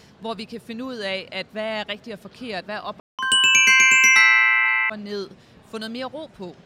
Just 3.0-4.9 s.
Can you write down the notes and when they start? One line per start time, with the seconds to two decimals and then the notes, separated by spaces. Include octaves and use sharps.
3.19 C6 G6
3.32 F#7
3.44 E7
3.55 D7
3.67 C6 G6 C7
3.80 D7
3.91 E7
4.04 C7
4.16 A5 E6 G6 B6
4.65 A5 E6 G6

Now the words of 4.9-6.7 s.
og ned, få noget mere ro på.